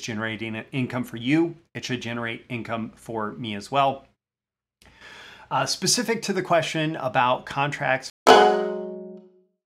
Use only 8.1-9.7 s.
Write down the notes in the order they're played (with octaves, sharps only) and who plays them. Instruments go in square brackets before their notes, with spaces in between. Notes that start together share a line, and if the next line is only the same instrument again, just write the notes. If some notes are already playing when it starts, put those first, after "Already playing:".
[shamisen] F#3 G#3 F#5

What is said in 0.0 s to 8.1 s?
generating income for you, it should generate income for me as well. Uh, specific to the question about contracts